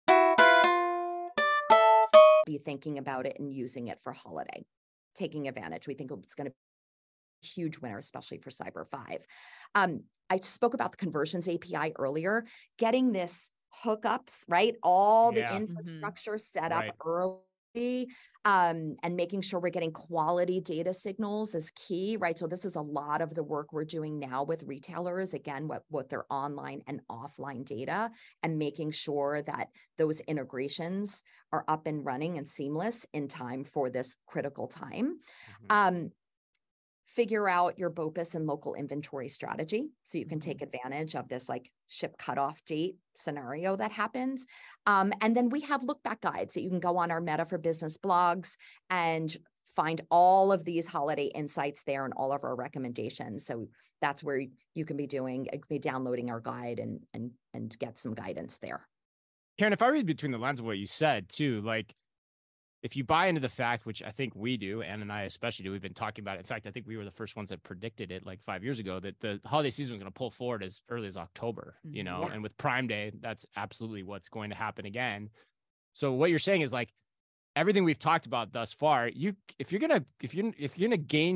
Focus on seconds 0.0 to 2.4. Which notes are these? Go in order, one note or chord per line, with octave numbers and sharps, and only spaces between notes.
E4 F#4
E4 F4 B4 F5
F4
D5
A4 E5
D#5 C#6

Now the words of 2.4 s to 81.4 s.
be thinking about it and using it for holiday, taking advantage. We think it's going to be a huge winner, especially for Cyber 5. Um, I spoke about the conversions API earlier, getting this hookups, right? All the Yeah. Mhm. infrastructure set up Right. early um, and making sure we're getting quality data signals is key, right? So this is a lot of the work we're doing now with retailers, again, what, what their online and offline data and making sure that those integrations are up and running and seamless in time for this critical time Mhm. um, figure out your BOPIS and local inventory strategy so you can Mm-hmm. take advantage of this like ship cutoff date scenario that happens. Um, and then we have look back guides that you can go on our Meta for Business blogs and find all of these holiday insights there and all of our recommendations. So that's where you can be doing, be downloading our guide and and and get some guidance there. Karin, if I read between the lines of what you said too, like if you buy into the fact, which I think we do, Anne and I especially do, we've been talking about it. In fact, I think we were the first ones that predicted it like five years ago that the holiday season was going to pull forward as early as October, you know, Yeah. and with Prime Day, that's absolutely what's going to happen again. So what you're saying is like everything we've talked about thus far, you if you're gonna if you if you're gonna gain